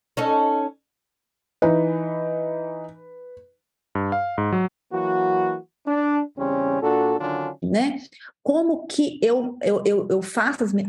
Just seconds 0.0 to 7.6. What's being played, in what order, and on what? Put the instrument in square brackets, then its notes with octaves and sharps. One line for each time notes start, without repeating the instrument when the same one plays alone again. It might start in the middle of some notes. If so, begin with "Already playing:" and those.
[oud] C#4 D#4 A4
[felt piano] E3 D#4 [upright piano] B4
[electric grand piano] G2
F5
G#2
F#3
[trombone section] E3 F#3 A#3 F#4
D4
E2 C#3 G3 C4 C#4
A#2 D4 F#4 A4
D3 D#3 F#3 C#4 D4 F4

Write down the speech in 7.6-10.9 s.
né? Como que eu, eu, eu, eu faço as,